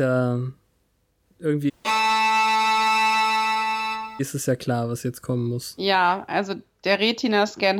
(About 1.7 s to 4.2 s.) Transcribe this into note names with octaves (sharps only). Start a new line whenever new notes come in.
A3 E6